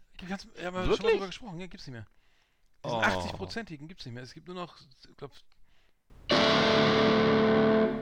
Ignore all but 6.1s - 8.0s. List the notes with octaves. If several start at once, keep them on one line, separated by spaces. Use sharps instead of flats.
A3 C4 F#4 D5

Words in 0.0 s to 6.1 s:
Gibt ganz, ja, wir haben schon mal drüber gesprochen, ja, gibt's nicht mehr. Diesen Oh. 80-prozentigen gibt's nicht mehr. Es gibt nur noch, ich glaube,